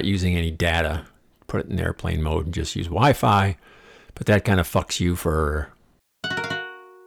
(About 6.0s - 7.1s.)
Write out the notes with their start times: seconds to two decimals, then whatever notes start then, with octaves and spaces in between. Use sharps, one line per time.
6.24 F#5
6.30 F#4
6.37 A#4
6.44 F5
6.50 F#4